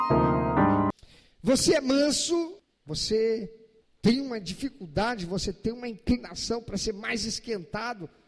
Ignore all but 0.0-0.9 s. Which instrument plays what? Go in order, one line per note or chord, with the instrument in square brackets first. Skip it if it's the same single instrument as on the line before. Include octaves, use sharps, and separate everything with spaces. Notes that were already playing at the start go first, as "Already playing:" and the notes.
Already playing: [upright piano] A#5 C6 D#6
[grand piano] D2 C3 F3 A#3 D#4
G#2 G3 D4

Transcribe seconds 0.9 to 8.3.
Você é manso, você tem uma dificuldade, você tem uma inclinação para ser mais esquentado,